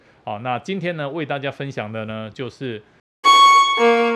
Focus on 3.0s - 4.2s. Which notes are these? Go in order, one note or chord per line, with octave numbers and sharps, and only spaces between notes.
C#6
A#3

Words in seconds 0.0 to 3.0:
好，那今天呢为大家分享的呢，就是